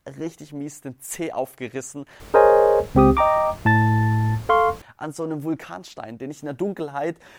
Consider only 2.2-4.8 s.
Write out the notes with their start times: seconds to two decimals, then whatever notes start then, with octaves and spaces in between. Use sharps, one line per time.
2.34 G#4 A#4 C5 C#5 D#5 G#5
2.95 C#2 C4 G4 D#6
3.17 D#5 G5 A#5 D6
3.65 A2 A5 A6
4.49 A4 F5 C6 C#6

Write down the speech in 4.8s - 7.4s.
an so einem Vulkanstein, den ich in der Dunkelheit